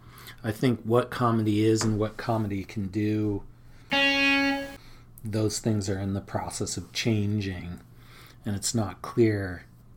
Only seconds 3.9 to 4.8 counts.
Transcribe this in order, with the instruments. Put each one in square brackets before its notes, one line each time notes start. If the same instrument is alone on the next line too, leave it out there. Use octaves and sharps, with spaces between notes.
[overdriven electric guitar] C#4